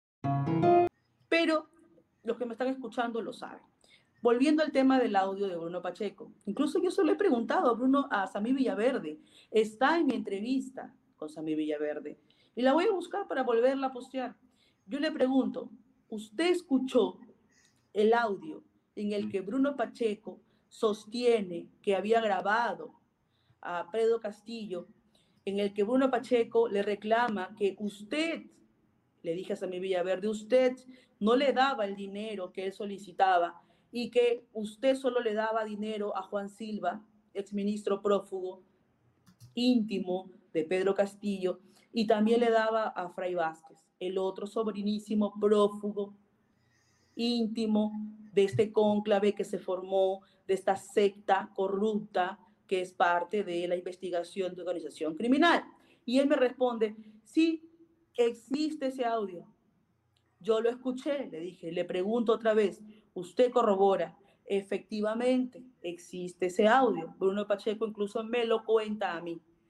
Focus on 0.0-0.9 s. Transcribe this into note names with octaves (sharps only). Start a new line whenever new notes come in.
C#3
E3 A#4
F4 D#5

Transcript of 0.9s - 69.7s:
pero los que me están escuchando lo saben. Volviendo al tema del audio de Bruno Pacheco, incluso yo solo he preguntado a Bruno, a Samí Villaverde, está en mi entrevista con Samí Villaverde, y la voy a buscar para volverla a postear. Yo le pregunto, ¿usted escuchó el audio en el que Bruno Pacheco sostiene que había grabado a Pedro Castillo, en el que Bruno Pacheco le reclama que usted le dije a Sammy Villaverde, usted no le daba el dinero que él solicitaba y que usted solo le daba dinero a Juan Silva, exministro prófugo, íntimo de Pedro Castillo, y también le daba a Fray Vázquez, el otro sobrinísimo prófugo, íntimo de este cónclave que se formó, de esta secta corrupta que es parte de la investigación de organización criminal. Y él me responde, sí, existe ese audio. Yo lo escuché, le dije, le pregunto otra vez, usted corrobora, efectivamente existe ese audio. Bruno Pacheco incluso me lo cuenta a mí.